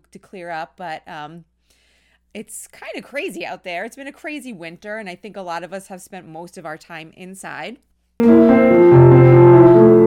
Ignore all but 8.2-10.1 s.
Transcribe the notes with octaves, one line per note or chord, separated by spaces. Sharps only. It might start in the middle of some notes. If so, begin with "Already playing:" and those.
Already playing: A#3
E4
C4
F3
C3
C4
F3
E4
A3